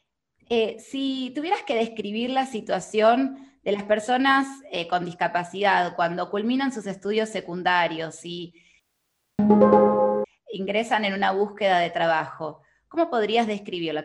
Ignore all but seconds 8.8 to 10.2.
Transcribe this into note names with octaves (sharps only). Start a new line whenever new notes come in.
G#3
G#4
C5
G#4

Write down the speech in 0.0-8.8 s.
Eh, si tuvieras que describir la situación de las personas eh, con discapacidad cuando culminan sus estudios secundarios y